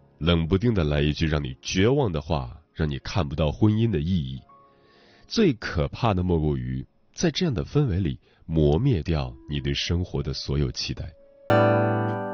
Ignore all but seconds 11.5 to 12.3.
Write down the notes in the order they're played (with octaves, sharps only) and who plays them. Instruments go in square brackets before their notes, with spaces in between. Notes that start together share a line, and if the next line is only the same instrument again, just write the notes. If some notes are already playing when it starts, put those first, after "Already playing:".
Already playing: [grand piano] A2 [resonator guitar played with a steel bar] G3 B3 D4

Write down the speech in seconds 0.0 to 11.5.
冷不丁的来一句让你绝望的话，让你看不到婚姻的意义。最可怕的莫过于，在这样的氛围里磨灭掉你对生活的所有期待。